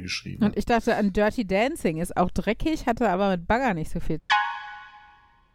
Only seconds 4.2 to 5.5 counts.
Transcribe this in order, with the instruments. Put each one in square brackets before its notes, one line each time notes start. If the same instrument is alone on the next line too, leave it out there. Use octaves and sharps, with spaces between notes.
[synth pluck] G#5 A#5 C6 C#6 F#6 G#6